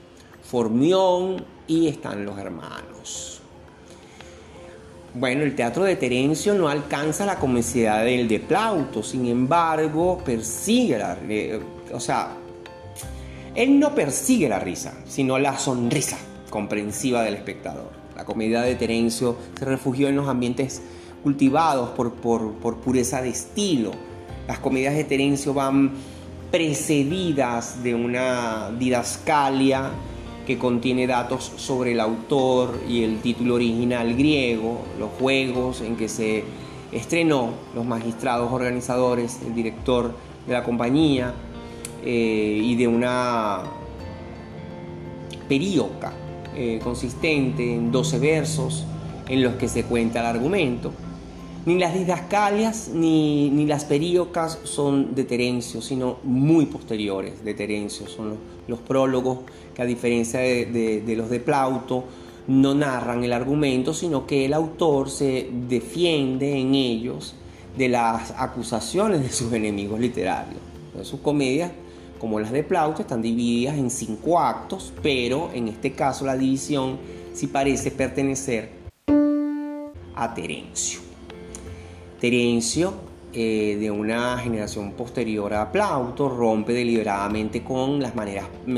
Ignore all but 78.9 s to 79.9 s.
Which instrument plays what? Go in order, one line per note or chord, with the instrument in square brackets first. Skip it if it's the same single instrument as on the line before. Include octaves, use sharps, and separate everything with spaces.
[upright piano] D4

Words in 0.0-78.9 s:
Formión, y están los hermanos. Bueno, el teatro de Terencio no alcanza la comicidad del de Plauto, sin embargo, persigue la, o sea, Él no persigue la risa, sino la sonrisa comprensiva del espectador. La comedia de Terencio se refugió en los ambientes cultivados por, por pureza de estilo. Las comedias de Terencio van precedidas de una didascalia que contiene datos sobre el autor y el título original griego, los juegos en que se estrenó, los magistrados organizadores, el director de la compañía eh, y de una períoca eh, consistente en 12 versos en los que se cuenta el argumento. Ni las didascalias ni, las períocas son de Terencio, sino muy posteriores de Terencio. Son los, prólogos que a diferencia de, de, los de Plauto no narran el argumento, sino que el autor se defiende en ellos de las acusaciones de sus enemigos literarios. Sus comedias, como las de Plauto, están divididas en cinco actos, pero en este caso la división sí parece pertenecer